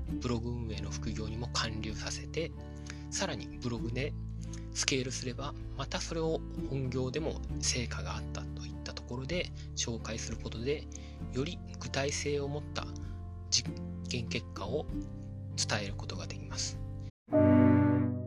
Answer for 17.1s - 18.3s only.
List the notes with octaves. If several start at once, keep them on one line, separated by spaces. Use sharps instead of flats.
G2 B2 D4 D#5